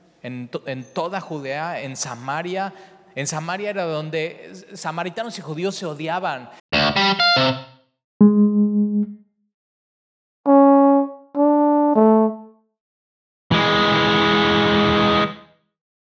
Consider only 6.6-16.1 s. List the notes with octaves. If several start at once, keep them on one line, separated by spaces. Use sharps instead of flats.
D2
G3
F5
C3
G#3
C#4
D4
A3
E3 G#3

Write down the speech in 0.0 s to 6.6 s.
en, toda Judea, en Samaria En Samaria era donde samaritanos y judíos se odiaban.